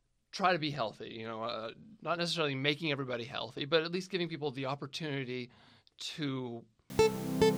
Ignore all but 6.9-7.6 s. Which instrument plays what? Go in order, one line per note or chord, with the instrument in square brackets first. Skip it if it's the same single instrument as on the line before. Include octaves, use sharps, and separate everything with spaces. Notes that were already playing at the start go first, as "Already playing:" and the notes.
Already playing: [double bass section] C3 E3 G3 C4
[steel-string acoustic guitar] A4
A4